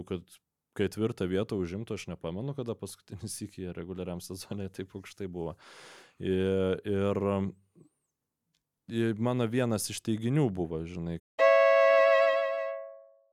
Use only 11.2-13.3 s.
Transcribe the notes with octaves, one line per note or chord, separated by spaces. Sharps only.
C#5 E5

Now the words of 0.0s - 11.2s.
kad ketvirtą vietą užimtų, aš nepamenu, kada paskutinis iki reguliariam sezonė taip aukštai buvo. Ir, ir mano vienas iš teiginių buvo, žinai,